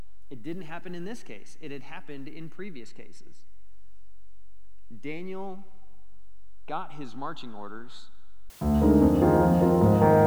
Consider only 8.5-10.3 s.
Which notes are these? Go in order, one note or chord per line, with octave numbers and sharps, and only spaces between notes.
D2
D3 G#3 D#4 A#4
F2
D#3 A#3 F4 G#4
F3
C4 F4 A#4
G#2
D#3 A#3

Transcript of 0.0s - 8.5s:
It didn't happen in this case, it had happened in previous cases. Daniel got his marching orders